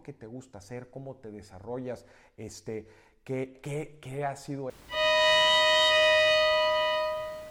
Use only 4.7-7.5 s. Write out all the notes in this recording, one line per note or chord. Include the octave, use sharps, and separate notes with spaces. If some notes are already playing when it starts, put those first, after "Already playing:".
D#5 B5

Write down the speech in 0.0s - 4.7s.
que te gusta hacer, cómo te desarrollas, este, qué, qué, qué ha sido